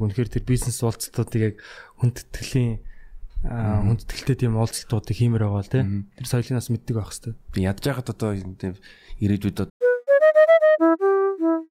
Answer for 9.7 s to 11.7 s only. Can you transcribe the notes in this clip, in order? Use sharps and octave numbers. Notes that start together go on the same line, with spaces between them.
B4
C#5
D#5
D#5
E5
D#5
E4
G4
E4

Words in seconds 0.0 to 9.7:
үнэхээр тэр бизнес уулзалтуудыг яг хүндэтгэлийн хүндэтгэлтэй тийм уулзалтуудыг хиймээр байгаа л тийм. Тэр соёлыг бас мэддэг байх хэрэгтэй. Би ядж байхад одоо тийм ирээдүйд